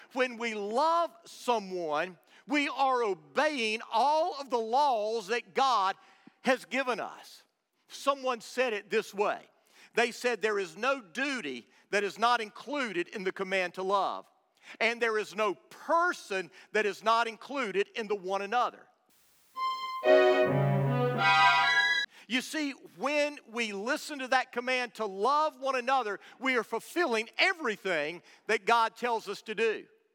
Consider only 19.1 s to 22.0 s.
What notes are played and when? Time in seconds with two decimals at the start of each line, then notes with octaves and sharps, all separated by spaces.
19.57 C6
20.04 C#4 F#4 B4 D#5 F#5
20.44 C#3 G3
20.87 B3
21.19 F5 G5 B5 C#6 D#6 G6
21.63 G#6 B6